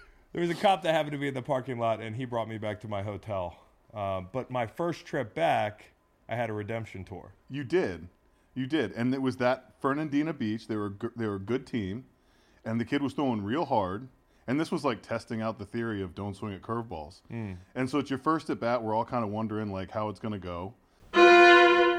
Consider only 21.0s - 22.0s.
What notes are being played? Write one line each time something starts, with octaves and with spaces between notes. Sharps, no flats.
F4 B4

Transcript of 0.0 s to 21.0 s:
there was a cop that happened to be in the parking lot and he brought me back to my hotel um, but my first trip back i had a redemption tour You did, you did, and it was that Fernandina Beach. They were they were a good team, and the kid was throwing real hard. And this was like testing out the theory of don't swing at curveballs. Hmm. And so it's your first at bat. We're all kind of wondering like how it's going to go.